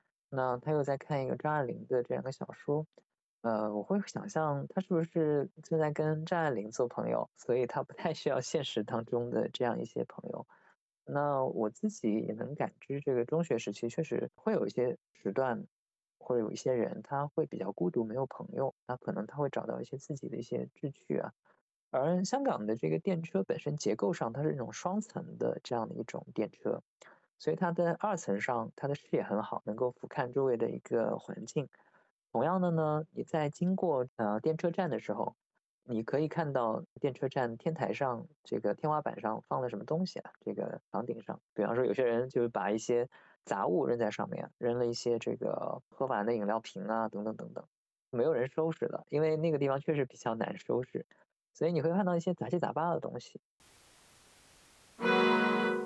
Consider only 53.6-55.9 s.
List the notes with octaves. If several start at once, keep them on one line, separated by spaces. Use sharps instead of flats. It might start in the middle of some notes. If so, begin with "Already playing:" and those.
D#3 F#3 G#3 A#3 B4 B5